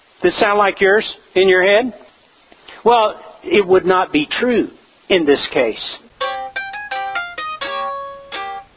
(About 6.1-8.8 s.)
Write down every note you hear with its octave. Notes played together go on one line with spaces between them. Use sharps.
C4 G4 C#5
G5
G#5
C4 G4 G5
F5
D#5
A#3 D#4 C#5
G4
A#3 D#4 G4